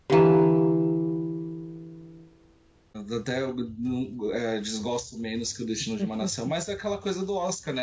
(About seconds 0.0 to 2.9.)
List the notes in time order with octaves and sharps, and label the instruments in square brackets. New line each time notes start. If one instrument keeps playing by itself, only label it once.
[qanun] D3 E3 [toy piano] G4 F5 A#5